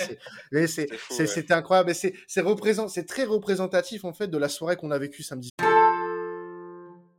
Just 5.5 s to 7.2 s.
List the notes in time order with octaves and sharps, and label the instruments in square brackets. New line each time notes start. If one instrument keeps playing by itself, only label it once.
[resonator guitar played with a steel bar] F3 A4